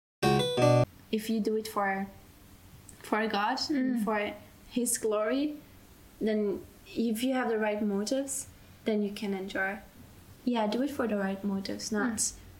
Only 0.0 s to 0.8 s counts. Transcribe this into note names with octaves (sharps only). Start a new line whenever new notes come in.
C#2 F#4 G5
B4
B2 D4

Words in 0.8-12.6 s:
If you do it for for God and mm. for His glory, then if you have the right motives, then you can endure. Yeah, do it for the right motives, not mm.